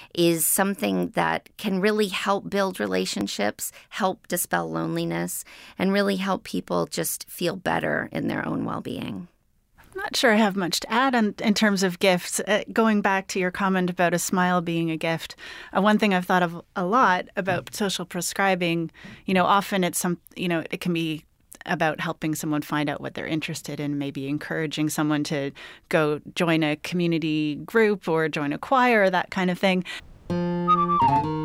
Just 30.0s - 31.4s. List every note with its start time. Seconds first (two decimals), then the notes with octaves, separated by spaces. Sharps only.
30.30 F3
30.68 D#6
30.76 D6
30.88 D6
31.00 C3 A#5
31.07 C#3 G#5
31.11 A5
31.16 D3
31.23 D#3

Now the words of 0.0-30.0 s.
is something that can really help build relationships, help dispel loneliness, and really help people just feel better in their own well being. I'm not sure I have much to add in terms of gifts. Uh, going back to your comment about a smile being a gift, uh, one thing I've thought of a lot about social prescribing, you know, often it's some, you know, it can be about helping someone find out what they're interested in, maybe encouraging someone to go join a community group or join a choir, that kind of thing.